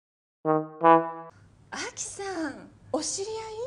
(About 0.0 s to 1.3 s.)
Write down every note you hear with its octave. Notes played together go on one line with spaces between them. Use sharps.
D#3
E3